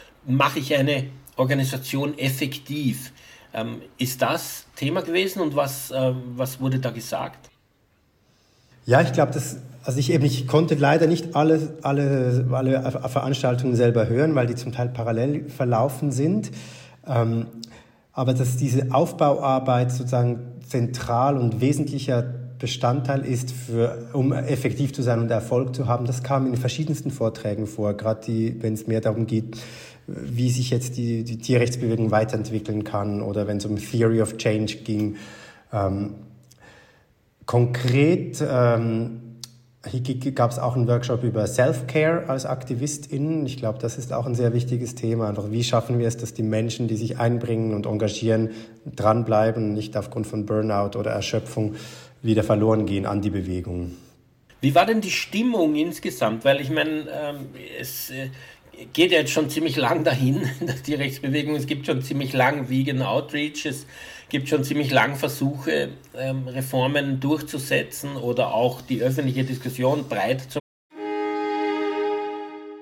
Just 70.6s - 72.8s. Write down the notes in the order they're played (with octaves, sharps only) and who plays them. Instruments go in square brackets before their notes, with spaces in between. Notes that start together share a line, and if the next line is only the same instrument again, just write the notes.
[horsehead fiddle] D#4 G#4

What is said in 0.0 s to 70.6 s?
mache ich eine Organisation effektiv? Ähm, ist das Thema gewesen und was, äh, was wurde da gesagt? Ja, ich glaube, das also ich eben, ich konnte leider nicht alle, alle, alle Veranstaltungen selber hören, weil die zum Teil parallel verlaufen sind. Ähm, aber dass diese Aufbauarbeit sozusagen zentral und wesentlicher Bestandteil ist, für, um effektiv zu sein und Erfolg zu haben, das kam in den verschiedensten Vorträgen vor, gerade wenn es mehr darum geht, wie sich jetzt die, die Tierrechtsbewegung weiterentwickeln kann oder wenn es um Theory of Change ging. Ähm, konkret ähm, gab es auch einen Workshop über Self-Care als AktivistInnen. Ich glaube, das ist auch ein sehr wichtiges Thema. Einfach, wie schaffen wir es, dass die Menschen, die sich einbringen und engagieren, dranbleiben nicht aufgrund von Burnout oder Erschöpfung wieder verloren gehen an die Bewegung. Wie war denn die Stimmung insgesamt? Weil ich meine, ähm, es äh, geht ja jetzt schon ziemlich lang dahin, die Rechtsbewegung. Es gibt schon ziemlich lang Vegan Outreach. Gibt schon ziemlich lang Versuche, ähm, Reformen durchzusetzen oder auch die öffentliche Diskussion breit zu